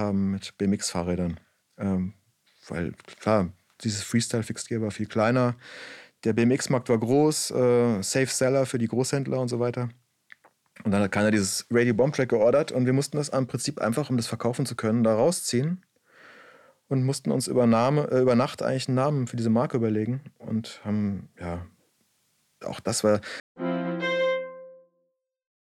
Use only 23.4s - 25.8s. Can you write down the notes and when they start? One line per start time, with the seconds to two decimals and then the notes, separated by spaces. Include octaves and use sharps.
23.58 F3 C4 E4
23.99 C5